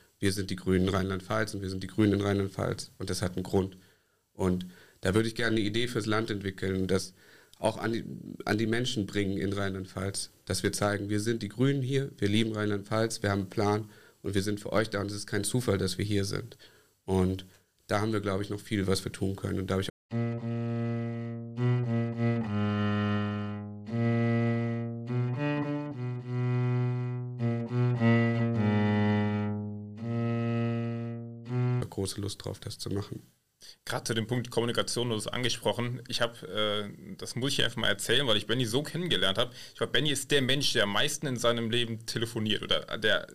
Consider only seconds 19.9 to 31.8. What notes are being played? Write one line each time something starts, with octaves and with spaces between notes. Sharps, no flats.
A#2
A#2
B2
A#2
A#2
G#2
A#2
B2
D3
D3
B2
B2
A#2
B2
A#2
G#2
A#2
B2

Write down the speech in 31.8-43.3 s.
auch große Lust drauf, das zu machen. Gerade zu dem Punkt Kommunikation, du hast angesprochen. Ich habe, äh, das muss ich einfach mal erzählen, weil ich Benny so kennengelernt habe. Ich glaube, Benny ist der Mensch, der am meisten in seinem Leben telefoniert oder der